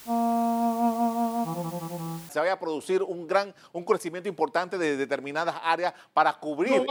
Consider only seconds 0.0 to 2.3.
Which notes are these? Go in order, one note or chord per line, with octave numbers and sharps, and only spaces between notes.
A#3
E3
F3
E3
F3
E3
F3
E3